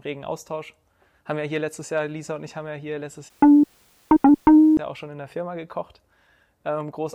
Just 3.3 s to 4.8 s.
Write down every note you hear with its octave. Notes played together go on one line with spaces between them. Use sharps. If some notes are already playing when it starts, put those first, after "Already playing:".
D4
D#4
C#4
D4
D#4